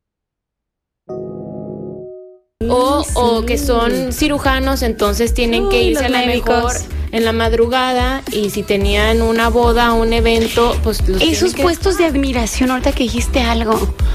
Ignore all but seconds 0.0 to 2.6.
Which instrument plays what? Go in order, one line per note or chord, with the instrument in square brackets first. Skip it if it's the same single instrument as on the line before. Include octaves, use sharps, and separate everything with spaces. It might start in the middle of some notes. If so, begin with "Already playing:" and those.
[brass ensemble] G#1 C#2 E3 [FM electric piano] F#4 D#5